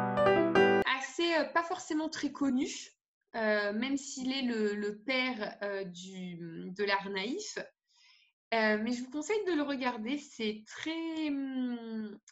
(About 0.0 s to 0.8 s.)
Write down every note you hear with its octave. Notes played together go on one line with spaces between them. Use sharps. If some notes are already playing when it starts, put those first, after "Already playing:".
Already playing: B2 G3 B3
D5
G4
E4
A2 G3 B3 G4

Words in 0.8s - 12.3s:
assez, pas forcément très connu, même s'il est le, père du, de l'art naïf. Mais je vous conseille de le regarder, c'est très hum,